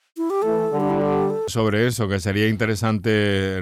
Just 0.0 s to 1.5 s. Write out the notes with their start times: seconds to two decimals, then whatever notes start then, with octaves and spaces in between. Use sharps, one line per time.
0.17 E4
0.30 G4
0.42 E3 A3 A4
0.72 D3 G3
0.80 D4
0.90 E4
1.01 G4
1.30 A4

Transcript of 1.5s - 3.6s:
sobre eso, que sería interesante